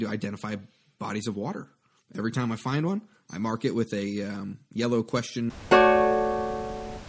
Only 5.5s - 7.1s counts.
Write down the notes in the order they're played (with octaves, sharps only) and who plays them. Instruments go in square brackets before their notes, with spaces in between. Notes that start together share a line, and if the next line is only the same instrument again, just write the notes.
[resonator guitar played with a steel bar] A3 F#4 C#5 D5